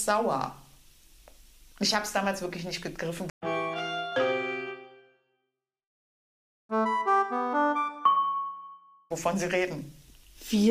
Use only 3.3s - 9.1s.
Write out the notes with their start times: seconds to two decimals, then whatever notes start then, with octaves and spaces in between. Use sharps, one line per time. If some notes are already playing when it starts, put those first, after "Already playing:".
3.43 E3 G4 C#6
3.75 F5
4.16 C3 F#4 G4 C5 D#6
6.71 A3
6.85 B5
7.06 G4
7.31 B3
7.53 D4
7.75 D6
8.05 C#6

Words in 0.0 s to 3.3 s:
sauer. Ich habe es damals wirklich nicht gegriffen,